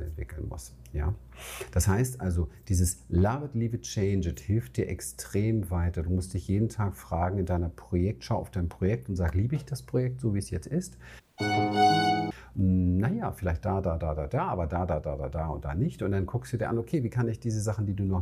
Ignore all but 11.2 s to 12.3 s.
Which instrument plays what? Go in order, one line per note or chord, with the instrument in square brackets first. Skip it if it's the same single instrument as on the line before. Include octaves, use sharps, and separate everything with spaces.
[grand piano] G#2 [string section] F#5
[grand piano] G#2
[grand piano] G#3 [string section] F#5
[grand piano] E3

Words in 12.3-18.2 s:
Hm, naja, vielleicht da, da, da, da, da, aber da, da, da, da, da und da nicht. Und dann guckst du dir an, okay, wie kann ich diese Sachen, die du noch